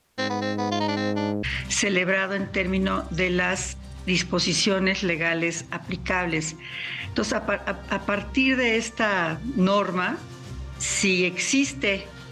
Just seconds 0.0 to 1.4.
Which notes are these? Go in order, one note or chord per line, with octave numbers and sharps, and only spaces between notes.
G#2 C4
B3
C4
B3
F4
D#4
D4
C4
D4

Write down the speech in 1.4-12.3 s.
celebrado en término de las disposiciones legales aplicables. Entonces, a, partir de esta norma, si existe